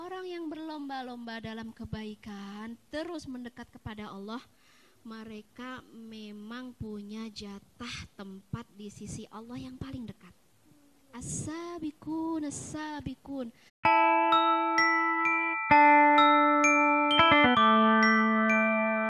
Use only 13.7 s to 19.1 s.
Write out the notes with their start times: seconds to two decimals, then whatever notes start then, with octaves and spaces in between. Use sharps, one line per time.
13.85 E4 A5
14.32 E6
14.78 B6
15.25 D7
15.71 D4 A5
16.18 E6
16.64 D7
17.11 G7
17.19 E4
17.32 D4
17.44 B3
17.57 A3 D6
18.03 B6
18.50 D7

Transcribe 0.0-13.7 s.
orang yang berlomba-lomba dalam kebaikan terus mendekat kepada Allah mereka memang punya jatah tempat di sisi Allah yang paling dekat As-sabikun, as-sabikun.